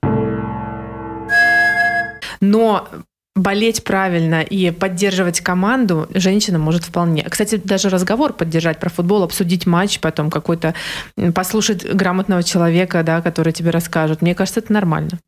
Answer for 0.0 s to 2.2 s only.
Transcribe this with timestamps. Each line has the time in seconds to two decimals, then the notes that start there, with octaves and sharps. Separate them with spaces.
0.03 C2 A2
1.29 F5 G#6